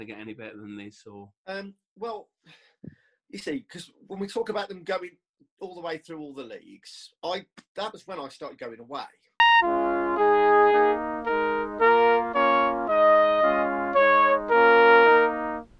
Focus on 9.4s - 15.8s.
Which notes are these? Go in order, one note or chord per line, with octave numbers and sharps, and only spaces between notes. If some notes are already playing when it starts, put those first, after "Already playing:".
Already playing: A#5
G#3 C#4 F4
G#3 D#4 G#4
A#3 D#4
G#3 D#4 A#4
A#3 F4 A#4
A#3 C#4 F4 C#5
G#3 D#4 D#5
G#3 C#4 F4
G#3 D#4 C#5
A#3 C#4 F4 A#4
A#3 D#4